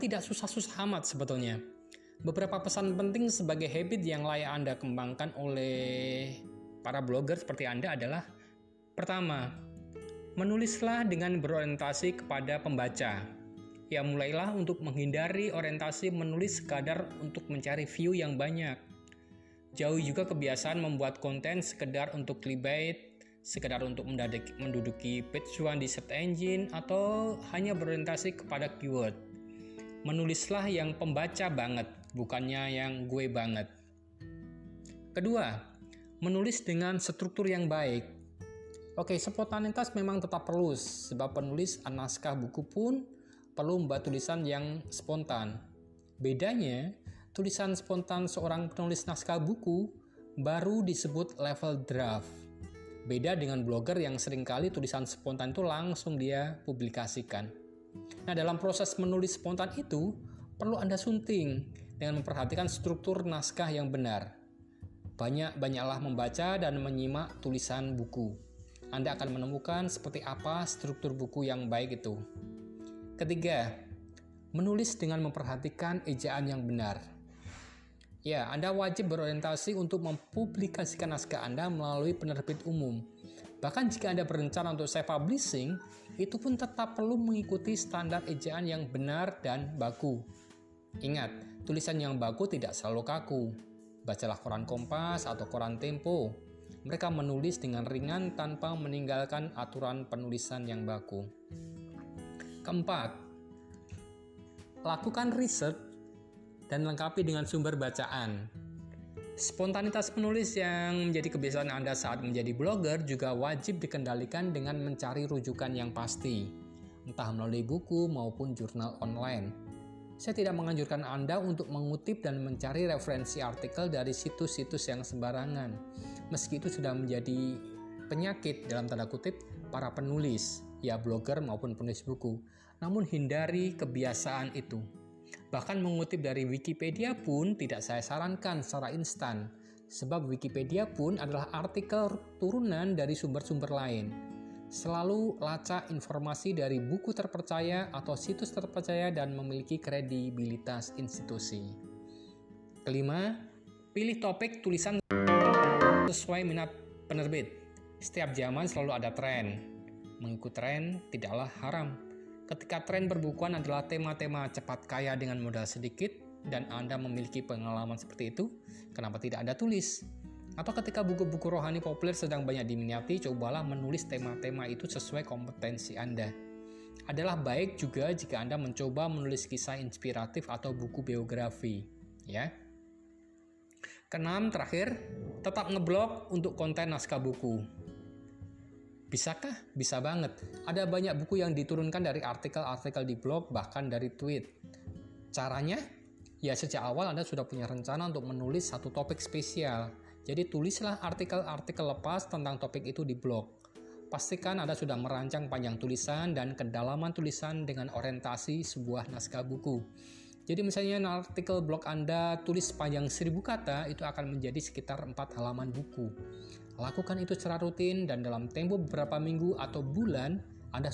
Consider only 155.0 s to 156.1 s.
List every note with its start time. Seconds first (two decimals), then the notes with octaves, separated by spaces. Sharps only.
155.11 G2
155.27 F3 D5
155.41 A#3 D#5
155.54 A#4 D5
155.63 D3
155.81 F2 C5 D#5